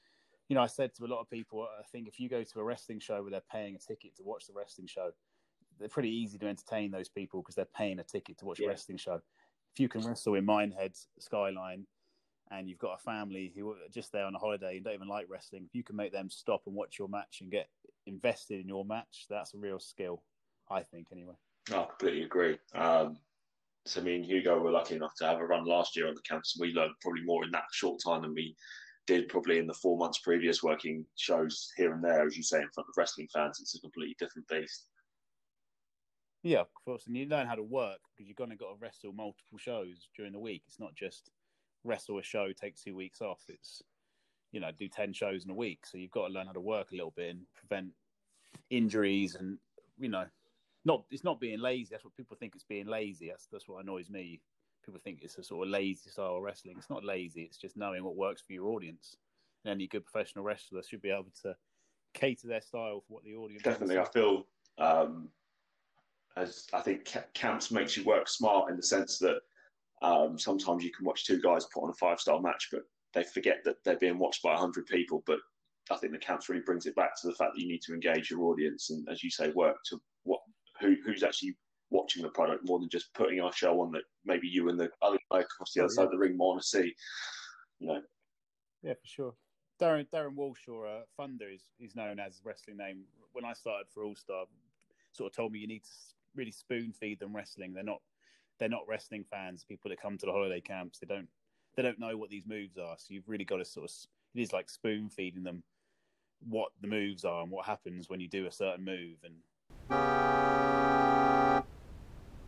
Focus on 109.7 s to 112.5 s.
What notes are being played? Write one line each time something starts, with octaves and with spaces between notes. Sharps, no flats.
C#3 B3 C#4 G4 G5